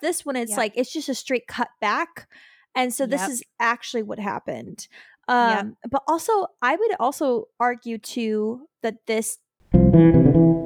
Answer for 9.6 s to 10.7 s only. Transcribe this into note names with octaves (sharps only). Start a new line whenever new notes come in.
C2 F3
E3
C3 E3
D3
E3